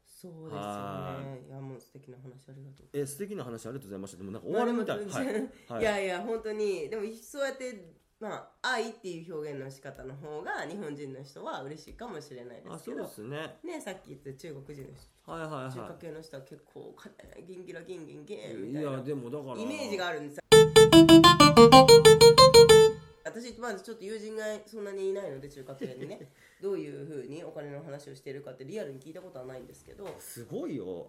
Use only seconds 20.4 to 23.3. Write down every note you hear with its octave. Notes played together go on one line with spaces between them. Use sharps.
A4
A4
E4
E4
F4
D4
A#3
C4
A#4
A4
A#4
C5
A#4
A4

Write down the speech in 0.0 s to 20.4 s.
そうですよはねいやもう素敵な話ありがとうえ素敵な話ありがとうございました。でもなんか終わるみたい、はい。いやいや本当に。でもそうやってまあ愛っていう表現の仕方の方が日本人の人は嬉しいかもしれないであそうすけどですね。ねさっき言った中国人の人。はいはい中華は系の人は結構金ギンギラギンギンギンいみたいな。いやでもだから。イメージがあるんです。